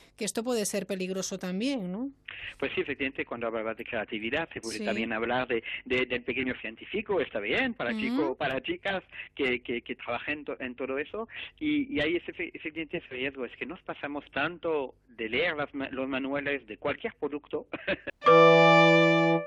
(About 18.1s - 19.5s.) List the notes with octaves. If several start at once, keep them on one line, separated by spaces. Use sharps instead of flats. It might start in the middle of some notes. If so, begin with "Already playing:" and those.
E3 B4 D5 D6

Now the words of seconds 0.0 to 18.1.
que esto puede ser peligroso también, ¿no? Pues sí, efectivamente, cuando hablaba de creatividad, se puede también hablar de, de, del pequeño científico, está bien, para, chicos, para chicas que, que, que trabajen en todo eso. Y, y ahí es efectivamente ese riesgo, es que nos pasamos tanto de leer las, los manuales de cualquier producto